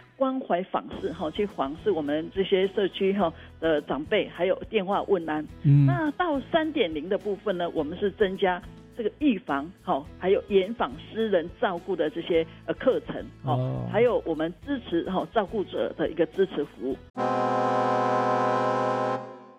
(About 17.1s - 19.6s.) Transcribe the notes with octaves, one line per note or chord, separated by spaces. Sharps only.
B2 G#3 B3 C4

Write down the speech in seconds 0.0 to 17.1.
关怀访视，哈，去访视我们这些社区哈的长辈，还有电话问安。嗯。那到三点零的部分呢，我们是增加这个预防，哈，还有严访私人照顾的这些呃课程，哦，还有我们支持哈照顾者的一个支持服务。